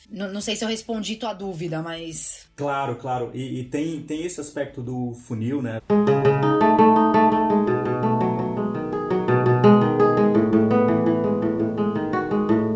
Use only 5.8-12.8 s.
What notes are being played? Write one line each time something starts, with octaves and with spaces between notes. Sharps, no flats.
G#3
C#3
C#3
D#4
A3
A3
D#4
A3
A3
G#3
B2
B2
A3
F#3
F#3
G#3
D#3
G#4
F#3
B2
B2
G#3
D#3
G#4
G#3
A2
A2
B3
E3
E3
G#3
A2
A2
G#3
D#3
F#4
G#3
A2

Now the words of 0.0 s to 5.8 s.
N não sei se eu respondi tua dúvida, mas Claro, claro. E, e, tem, tem esse aspecto do funil, né?